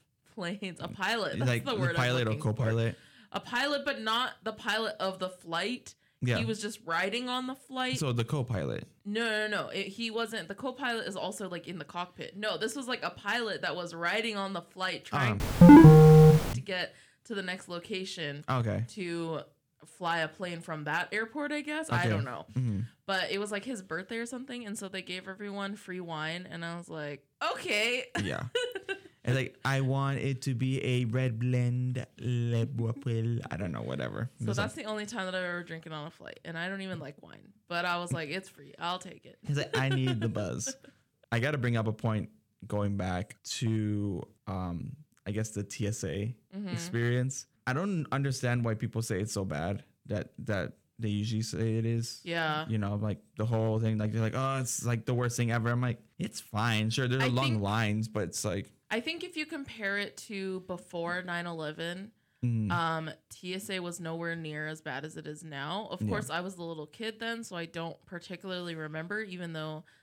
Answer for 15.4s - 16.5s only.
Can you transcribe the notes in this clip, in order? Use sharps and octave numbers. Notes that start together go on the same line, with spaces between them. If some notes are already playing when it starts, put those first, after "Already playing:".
F3
D4
E4
D#3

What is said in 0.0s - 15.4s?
planes, a pilot. That's like the word. I'm pilot or co-pilot. A pilot, but not the pilot of the flight. Yeah. He was just riding on the flight. So the co-pilot. No, no, no. It, he wasn't. The co-pilot is also like in the cockpit. No, this was like a pilot that was riding on the flight, trying Um.